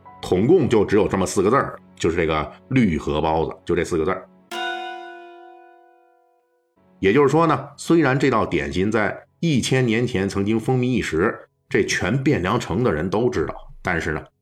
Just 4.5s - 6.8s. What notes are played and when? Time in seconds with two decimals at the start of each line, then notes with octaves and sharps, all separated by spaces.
4.51 F4 B4 F#5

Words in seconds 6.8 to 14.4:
也就是说呢，虽然这道点心在一千年前曾经风靡一时，这全汴梁城的人都知道，但是呢，